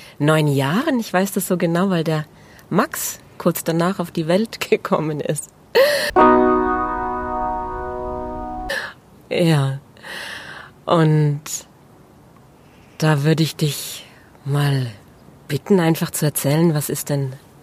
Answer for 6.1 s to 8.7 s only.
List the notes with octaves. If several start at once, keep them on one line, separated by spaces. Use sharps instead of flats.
B3 D#4 F#4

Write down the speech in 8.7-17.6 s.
ja. Und da würde ich dich mal bitten, einfach zu erzählen, was ist denn